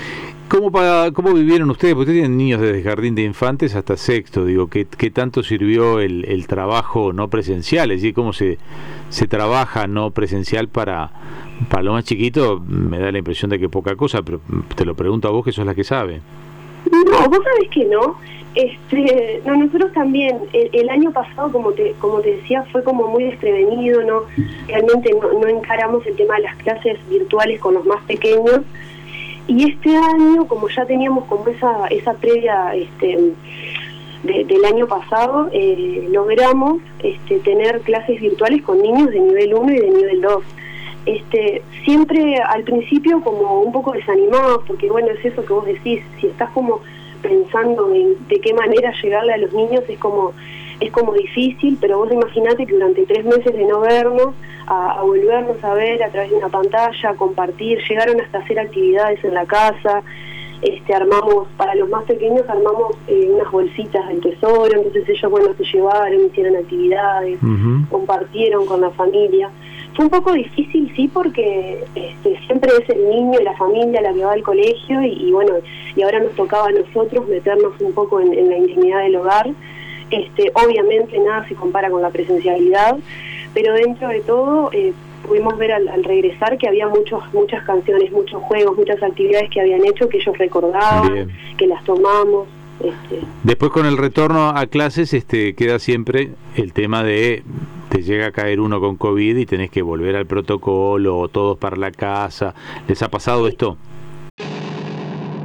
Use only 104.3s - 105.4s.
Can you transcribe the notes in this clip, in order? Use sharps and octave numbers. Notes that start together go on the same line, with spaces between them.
D3 D#3 F#3 G#3 G#4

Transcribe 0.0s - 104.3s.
¿Cómo, para, ¿Cómo vivieron ustedes? Porque ustedes tienen niños desde jardín de infantes hasta sexto. Digo, ¿qué, qué tanto sirvió el, el, trabajo no presencial? Es decir, ¿cómo se, se trabaja no presencial para, para lo más chiquito? Me da la impresión de que poca cosa, pero te lo pregunto a vos que sos la que sabe. No, vos sabés que no. Este, no, nosotros también, el, año pasado, como te, como te decía, fue como muy desprevenido, ¿no? Realmente no, no encaramos el tema de las clases virtuales con los más pequeños y este año, como ya teníamos como esa, esa previa este, del año pasado, eh, logramos este, tener clases virtuales con niños de nivel 1 y de nivel 2. Este, siempre al principio como un poco desanimados, porque bueno, es eso que vos decís, si estás como pensando en de qué manera llegarle a los niños, es como es como difícil, pero vos imaginate que durante tres meses de no vernos, a, volvernos a ver a través de una pantalla, a compartir, llegaron hasta hacer actividades en la casa, este, armamos, para los más pequeños armamos eh, unas bolsitas del tesoro, entonces ellos, bueno, se llevaron, hicieron actividades, compartieron con la familia. Fue un poco difícil, sí, porque este, siempre es el niño y la familia la que va al colegio y, bueno, y ahora nos tocaba a nosotros meternos un poco en, en la intimidad del hogar este, obviamente nada se compara con la presencialidad, pero dentro de todo eh, pudimos ver al, regresar que había muchos, muchas canciones, muchos juegos, muchas actividades que habían hecho que ellos recordaban, que las tomamos. Este. Después con el retorno a clases este, queda siempre el tema de te llega a caer uno con COVID y tenés que volver al protocolo, todos para la casa. ¿Les ha pasado esto?